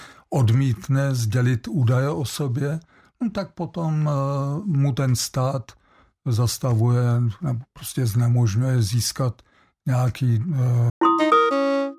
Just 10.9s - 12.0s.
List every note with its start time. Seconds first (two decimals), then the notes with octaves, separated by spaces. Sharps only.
11.01 E4 C6 D#6
11.19 D#4
11.32 A#4 D#6
11.51 C#4